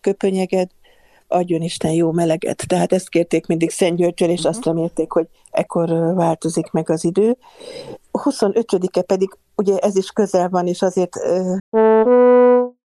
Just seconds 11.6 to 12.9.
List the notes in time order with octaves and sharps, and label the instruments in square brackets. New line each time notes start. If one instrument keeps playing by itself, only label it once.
[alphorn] A3
B3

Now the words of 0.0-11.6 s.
köpönyeged, adjon Isten jó meleget. Tehát ezt kérték mindig Szent Györgytől, és uh-huh. azt remélték, hogy ekkor változik meg az idő. 25-e pedig, ugye ez is közel van, és azért